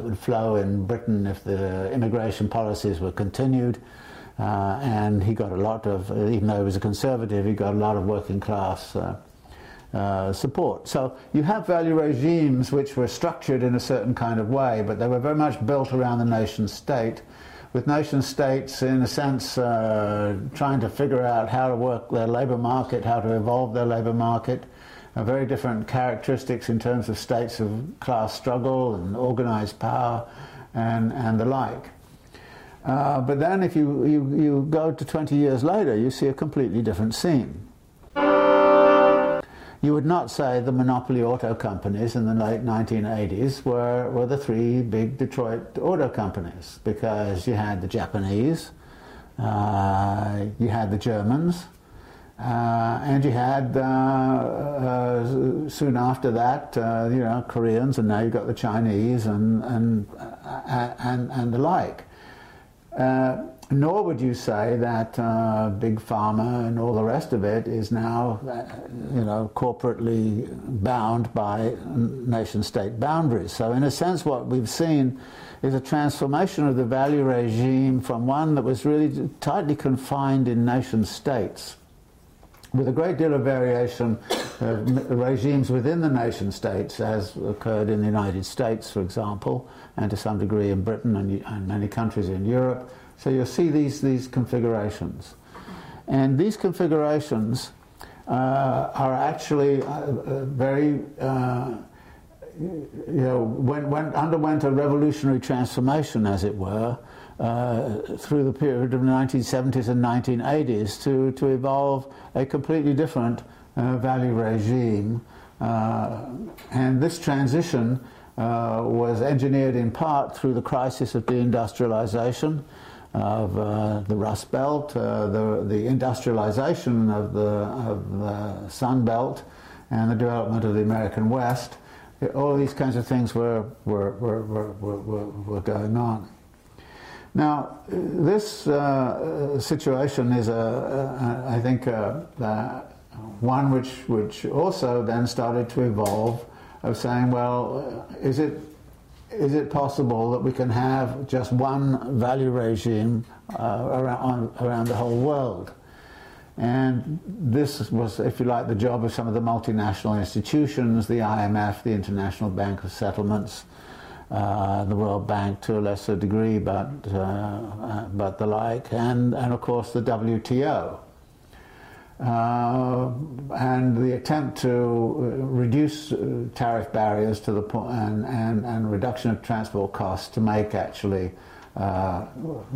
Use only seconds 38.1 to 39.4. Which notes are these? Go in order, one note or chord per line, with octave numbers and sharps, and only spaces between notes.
D#3 G3 C4 D4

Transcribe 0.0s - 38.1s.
would flow in Britain if the immigration policies were continued. Uh, and he got a lot of, even though he was a conservative, he got a lot of working class uh, uh, support. So you have value regimes which were structured in a certain kind of way, but they were very much built around the nation state, with nation states, in a sense, uh, trying to figure out how to work their labour market, how to evolve their labour market. Uh, very different characteristics in terms of states of class struggle and organised power and, and the like. Uh, but then if you, you, you go to 20 years later, you see a completely different scene.